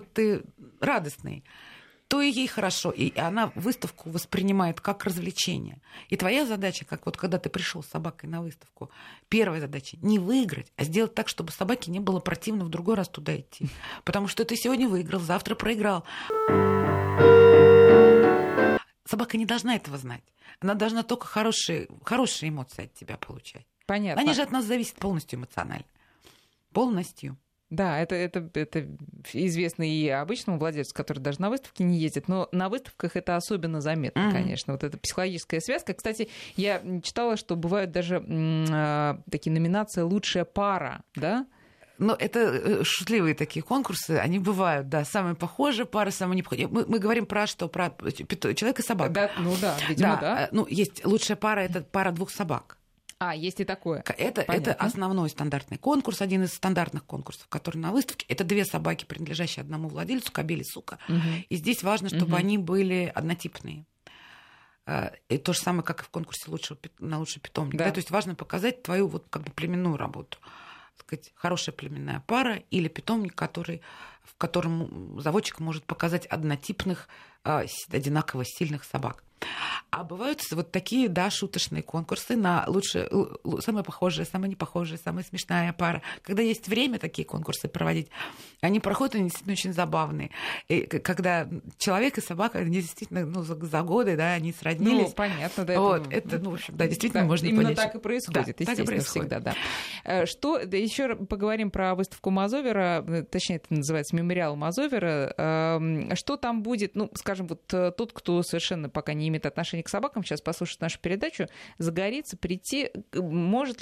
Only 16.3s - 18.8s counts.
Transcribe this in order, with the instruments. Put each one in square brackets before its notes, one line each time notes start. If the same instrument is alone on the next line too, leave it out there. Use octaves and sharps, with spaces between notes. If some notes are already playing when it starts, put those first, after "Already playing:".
Already playing: [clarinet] A4
[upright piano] G2 D3 G3
G2 D3 G3
[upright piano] G2 D3 G3 [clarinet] A#4
[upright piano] G2 D3 G3
A2 A3 D4 F#4
A2 A3 D4 F#4
[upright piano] A2 A3 D4 F#4 [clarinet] C5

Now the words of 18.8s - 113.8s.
Собака не должна этого знать. Она должна только хорошие, хорошие эмоции от тебя получать. Понятно. Они же от нас зависят полностью эмоционально. Полностью. Да, это, это, это известно и обычному владельцу, который даже на выставке не ездит, но на выставках это особенно заметно, Мгм. конечно, вот эта психологическая связка. Кстати, я читала, что бывают даже а, такие номинации «Лучшая пара», да? Но это э, шутливые такие конкурсы, они бывают, да, самые похожие пары, самые не похожие. Мы, мы говорим про что? Про пито- человек и собака. Да, ну да, видимо, да. э, Ну, есть лучшая пара, это пара двух собак. А, есть и такое. Это, Понятно. это основной стандартный конкурс, один из стандартных конкурсов, который на выставке. Это две собаки, принадлежащие одному владельцу, кобель и сука. Мгм. И здесь важно, чтобы Мгм. они были однотипные. Э, И то же самое, как и в конкурсе лучшего, на лучший питомник. Да. Да, То есть важно показать твою вот как бы племенную работу. Так сказать, хорошая племенная пара или питомник, который, в котором заводчик может показать однотипных, одинаково сильных собак. А бывают вот такие, да, шуточные конкурсы на лучше, самая похожая, самая непохожая, самая смешная пара. Когда есть время такие конкурсы проводить, они проходят, они действительно очень забавные. И когда человек и собака, они действительно, ну, за, за годы, да, они Ну, сроднились. понятно, да. вот, это, ну, в общем, да, действительно Да, можно именно понять. так что- и происходит, Да, так и естественно, происходит. всегда, да. Э, Что, да, еще поговорим про выставку Мазовера, э, точнее, это называется мемориал Мазовера. Эм, Что там будет, ну, скажем, вот э, тот, кто совершенно пока не имеет отношения к собакам, сейчас послушает нашу передачу, загорится, прийти, может